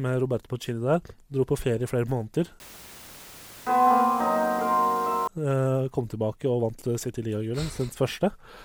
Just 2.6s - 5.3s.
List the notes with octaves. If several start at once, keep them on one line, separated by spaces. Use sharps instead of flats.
B3 C5 G#5
A#3 C4
F#3 D#4
A#4 C6
E5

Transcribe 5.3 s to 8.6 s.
Eh, kom tilbake og vant City Liga-gullet, sitt første.